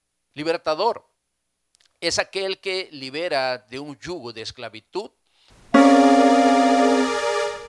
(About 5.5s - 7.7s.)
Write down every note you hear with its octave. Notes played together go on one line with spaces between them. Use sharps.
C4 C#4 G#4 A#4 D5 F5